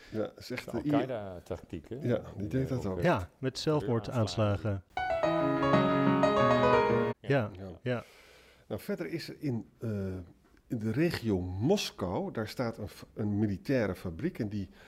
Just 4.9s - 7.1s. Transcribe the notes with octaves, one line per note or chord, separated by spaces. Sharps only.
F#5
E5
E3 D#5
C#3
C#3
C#5
F#3 D#5
C#3
F#3
G#3 D#5
B2 C#5
D#5
G#3
B4
G#3 A#4
A#2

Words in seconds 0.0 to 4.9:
Ja, dat is echt de Al-Qaeda-tactiek. Ja, die deed dat ook. Ja, met zelfmoordaanslagen.